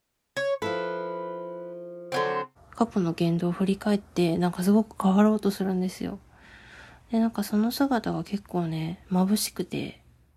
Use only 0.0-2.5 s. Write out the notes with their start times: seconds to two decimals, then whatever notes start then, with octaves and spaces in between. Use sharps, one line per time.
0.37 C#5
0.62 F3 E4 A4 B4
2.12 D3 F#3 C4